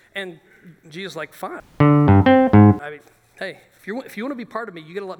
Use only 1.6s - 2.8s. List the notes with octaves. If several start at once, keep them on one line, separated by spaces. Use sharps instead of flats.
D3
G2
C4
G#2